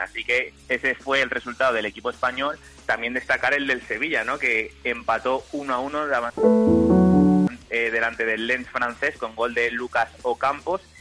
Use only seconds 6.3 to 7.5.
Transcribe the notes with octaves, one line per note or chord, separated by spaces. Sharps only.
A4
A3 B4
E2
F#3
D3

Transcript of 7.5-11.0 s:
eh, delante del Lens francés con gol de Lucas Ocampos